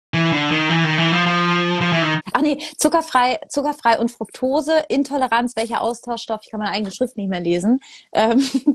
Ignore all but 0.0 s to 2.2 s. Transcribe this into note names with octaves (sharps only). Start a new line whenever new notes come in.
E3
D3
D#3
E3
D#3
E3
F3
F3
F3
E3
D#3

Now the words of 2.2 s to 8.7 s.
Ach nee, zuckerfrei, zuckerfrei und Fructose, Intoleranz, welcher Austauschstoff, ich kann meine eigene Schrift nicht mehr lesen, ähm,